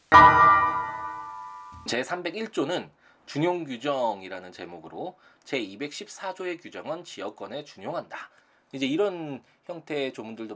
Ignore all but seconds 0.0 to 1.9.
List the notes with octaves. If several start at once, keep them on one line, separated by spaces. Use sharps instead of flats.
A5 B5 D6 F6 F#6 A#6